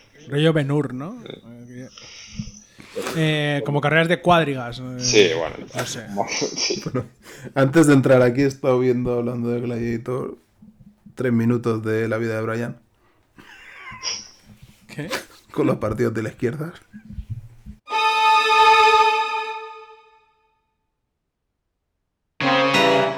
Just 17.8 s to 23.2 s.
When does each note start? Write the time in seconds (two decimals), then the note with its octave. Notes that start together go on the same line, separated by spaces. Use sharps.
17.92 A4 D#6
22.41 C#3 A#3 C4
22.74 G2 E3 B4 A#5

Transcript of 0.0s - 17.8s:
Rollo Benur, ¿no? Eh, como carreras de cuadrigas. Eh, sí, bueno. No sé. antes de entrar aquí he estado viendo, hablando de Gladiator, tres minutos de la vida de Brian. ¿Qué? Con los partidos de la izquierda.